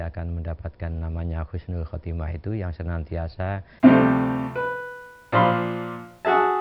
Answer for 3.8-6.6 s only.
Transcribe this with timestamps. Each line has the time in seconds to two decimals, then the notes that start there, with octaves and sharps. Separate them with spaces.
3.83 D2 C3 F3 G3 A3
4.56 B4
5.32 A#2 F3 D4 F5 B5 C6
6.25 F#4 G#4 E5 A5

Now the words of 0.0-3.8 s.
akan mendapatkan namanya husnul khotimah itu yang senantiasa